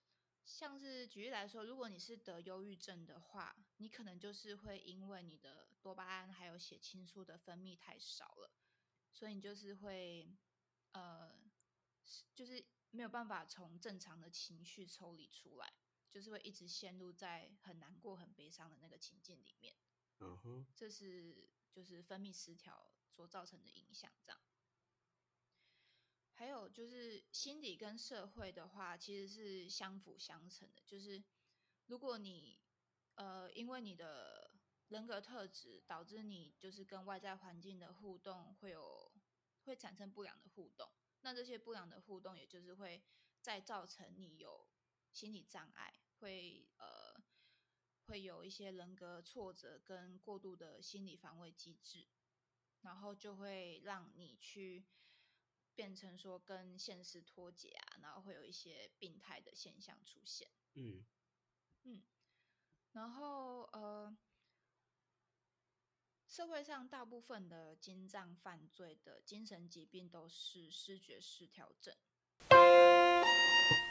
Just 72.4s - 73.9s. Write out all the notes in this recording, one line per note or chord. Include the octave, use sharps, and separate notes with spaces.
F4 C5
A#5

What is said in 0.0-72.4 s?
像是举例来说，如果你是得忧郁症的话，你可能就是会因为你的多巴胺还有血清素的分泌太少了，所以你就是会呃，就是没有办法从正常的情绪抽离出来，就是会一直陷入在很难过、很悲伤的那个情境里面。嗯哼，这是就是分泌失调所造成的影响，这样。还有就是心理跟社会的话，其实是相辅相成的。就是如果你呃因为你的人格特质导致你就是跟外在环境的互动会有会产生不良的互动，那这些不良的互动也就是会再造成你有心理障碍，会呃会有一些人格挫折跟过度的心理防卫机制，然后就会让你去变成说跟现实脱节啊，然后会有一些病态的现象出现。嗯嗯然后呃，社会上大部分的精障犯罪的精神疾病都是视觉失调症。